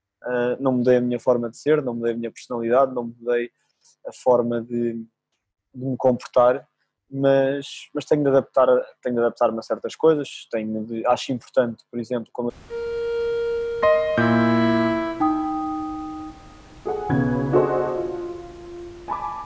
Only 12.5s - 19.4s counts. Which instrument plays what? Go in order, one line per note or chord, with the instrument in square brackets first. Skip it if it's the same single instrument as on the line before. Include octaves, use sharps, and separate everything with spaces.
[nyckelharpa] A#4
[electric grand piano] D#5 C6 A#6
[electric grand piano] A#2 G6 [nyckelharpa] E4
[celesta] D#4 G5 D#6
[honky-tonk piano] G#4 A4 F#5 G#5
B1 C#3 B3 C#4 B4 G#6
D4 F#4 G#4 A4 C5 D#5
F4
G#5 A5 B5 D6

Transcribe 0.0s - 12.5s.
Uh, não mudei a minha forma de ser, não mudei a minha personalidade, não mudei a forma de, de me comportar, mas, mas tenho de adaptar tenho de adaptar-me a certas coisas, tenho de, acho importante, por exemplo, como